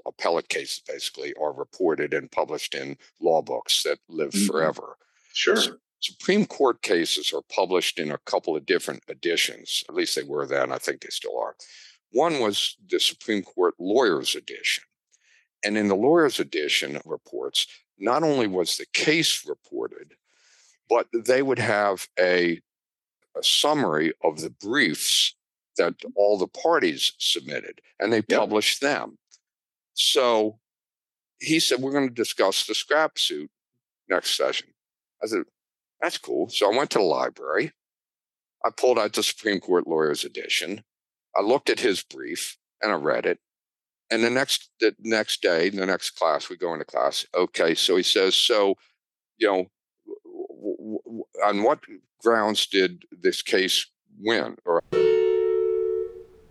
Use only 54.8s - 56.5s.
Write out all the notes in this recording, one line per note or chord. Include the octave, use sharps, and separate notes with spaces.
F#4 A4 A#4